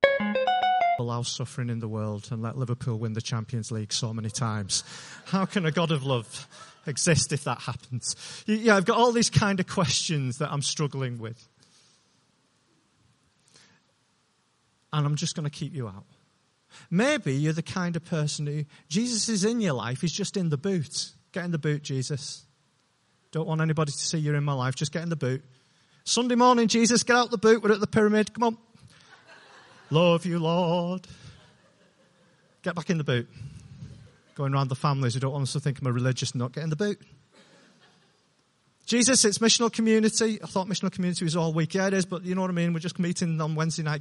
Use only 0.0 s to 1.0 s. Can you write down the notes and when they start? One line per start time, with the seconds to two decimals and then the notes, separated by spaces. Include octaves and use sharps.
0.04 C#5
0.20 G#3
0.35 C5
0.47 F#5
0.63 F#5
0.81 F5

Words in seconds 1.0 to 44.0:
allow suffering in the world and let Liverpool win the Champions League so many times? How can a God of love exist if that happens? Yeah, I've got all these kind of questions that I'm struggling with. And I'm just going to keep you out. Maybe you're the kind of person who Jesus is in your life, he's just in the boot. Get in the boot, Jesus. Don't want anybody to see you're in my life. Just get in the boot. Sunday morning, Jesus, get out the boot. We're at the pyramid. Come on. Love you, Lord. Get back in the boot. Going around the families who don't want us to think I'm a religious nut. Get in the boot. Jesus, it's missional community. I thought missional community was all week. Yeah, it is, but you know what I mean? We're just meeting on Wednesday night.